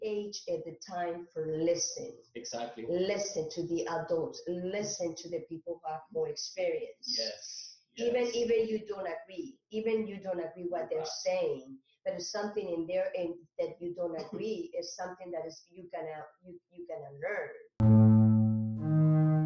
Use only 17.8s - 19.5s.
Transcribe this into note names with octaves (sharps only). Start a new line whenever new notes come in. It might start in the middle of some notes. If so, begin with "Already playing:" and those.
Already playing: A2
D#3